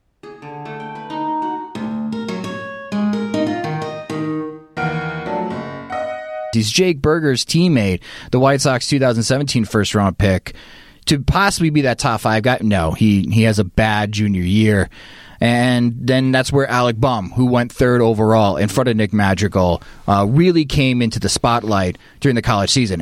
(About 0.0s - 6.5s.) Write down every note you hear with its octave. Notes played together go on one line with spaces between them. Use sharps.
G#4
D3
A3
G5
B4
D#4
F#4
D2
A#4
F#3
C#5
G#3
A#4
D#4
F4
D#3
D#5
D#3
D#2 E3 A#3 F#5 F6 D7
F3 F#3 A3 D4
F#1
D#5 F#5